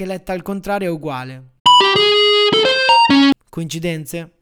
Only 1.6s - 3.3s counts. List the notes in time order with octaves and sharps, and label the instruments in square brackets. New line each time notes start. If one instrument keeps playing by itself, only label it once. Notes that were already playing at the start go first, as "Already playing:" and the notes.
[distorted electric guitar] B5
G4
G#4
A4
C5
A#5
C#4